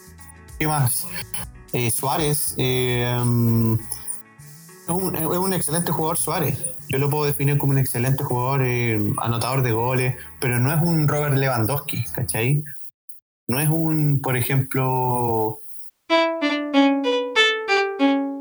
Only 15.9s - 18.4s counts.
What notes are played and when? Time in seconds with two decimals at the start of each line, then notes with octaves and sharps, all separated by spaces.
16.10 E4
16.42 D4
16.74 C#4
17.05 B4
17.36 A4
17.68 G4
18.00 C#4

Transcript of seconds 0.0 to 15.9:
¿Qué más? Eh, Suárez um, es, un, excelente jugador Suárez. Yo lo puedo definir como un excelente jugador, eh, anotador de goles, pero no es un Robert Lewandowski, ¿cachai? No es un, por ejemplo,